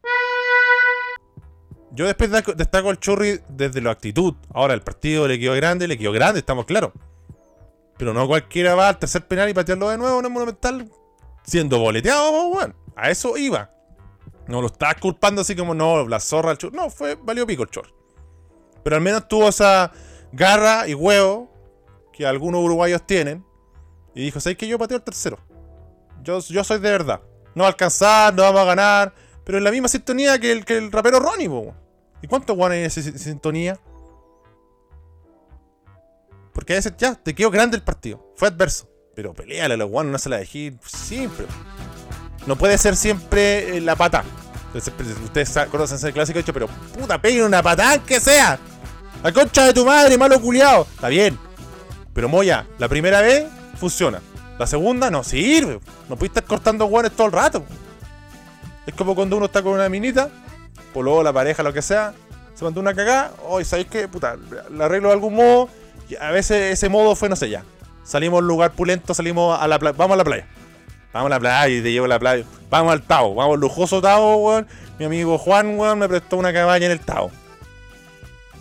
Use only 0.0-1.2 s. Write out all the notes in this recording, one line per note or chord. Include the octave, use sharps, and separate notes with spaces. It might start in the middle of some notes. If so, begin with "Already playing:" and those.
B4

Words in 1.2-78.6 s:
Yo después de- destaco al Chorri desde la actitud. Ahora, el partido le quedó grande, le quedó grande, estamos claros. Pero no cualquiera va al tercer penal y patearlo de nuevo en el Monumental siendo boleteado, po, weón. A eso iba. No lo estás culpando así como no, la zorra el Chorri. No, fue, valió pico el Chorri. Pero al menos tuvo esa garra y huevo que algunos uruguayos tienen. Y dijo, ¿sabes que yo pateo el tercero? Yo, yo soy de verdad. No va a alcanzar, no vamos a ganar. Pero en la misma sintonía que el, que el rapero Ronnie. ¿Y cuántos guanes en esa si- sintonía? Porque a veces ya te quedó grande el partido. Fue adverso. Pero peleale a los guanes, no se la dejé siempre. No puede ser siempre eh, la pata. Entonces, pues, Ustedes sa- conocen ese clásico hecho, pero puta, peguen una patada que sea. La concha de tu madre, malo culiado. Está bien. Pero Moya, la primera vez funciona. La segunda no sirve. No puedes estar cortando guanes todo el rato. Es como cuando uno está con una minita, por luego la pareja, lo que sea, se mandó una cagada. Hoy, ¿sabéis qué? Puta, la arreglo de algún modo. Y a veces ese modo fue, no sé, ya. Salimos a un lugar pulento, salimos a la playa. Vamos a la playa. Vamos a la playa y te llevo a la playa. Vamos al Tao, vamos al lujoso Tao, weón. Mi amigo Juan, weón, me prestó una cabaña en el Tao.